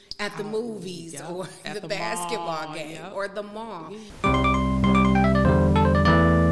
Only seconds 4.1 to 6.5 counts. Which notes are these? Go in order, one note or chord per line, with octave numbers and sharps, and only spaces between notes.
C2 C3 G3 D6
C6
D6
C6
C2 C3 G3 C6
D6
C6
G5
E5
D5
E2 D3 G3 C5
A4
C5
D5
E2 E3 A3 D5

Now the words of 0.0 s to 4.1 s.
at the movies yep. or at the, the basketball mall, game yep. or the mall yeah.